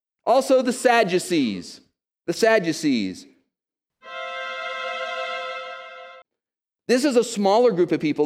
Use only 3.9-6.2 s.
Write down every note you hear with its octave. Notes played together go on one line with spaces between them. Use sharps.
C5 E5 F5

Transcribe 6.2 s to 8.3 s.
This is a smaller group of people.